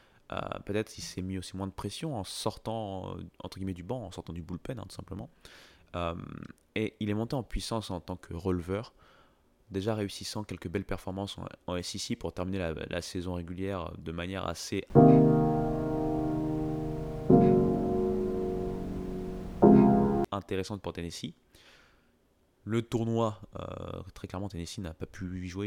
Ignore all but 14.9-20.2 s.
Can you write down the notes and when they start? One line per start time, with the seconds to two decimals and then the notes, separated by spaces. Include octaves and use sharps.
14.95 C3 D#3 A#3 D#4
17.29 G#1 F#2 C#3 F#3 A#3
19.62 C#2 C3 F3 G#3